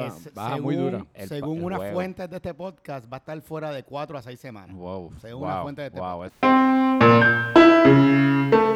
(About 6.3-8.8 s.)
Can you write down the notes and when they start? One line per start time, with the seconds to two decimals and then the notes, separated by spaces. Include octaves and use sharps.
6.43 C4
7.01 A#2
7.21 G6
7.56 E4
7.85 C#3
8.52 A3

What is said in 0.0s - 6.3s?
Es- baja muy dura. El según el unas juego. fuentes de este podcast, va a estar fuera de 4 a 6 semanas. Wow, Según una wow, fuente de este wow, podcast.